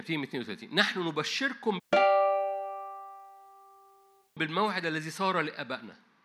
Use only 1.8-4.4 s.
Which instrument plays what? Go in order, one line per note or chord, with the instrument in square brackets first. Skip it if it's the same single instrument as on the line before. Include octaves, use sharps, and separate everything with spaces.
[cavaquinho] G4 F5 [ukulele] D5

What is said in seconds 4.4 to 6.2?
بالموعد الذي صار لآبائنا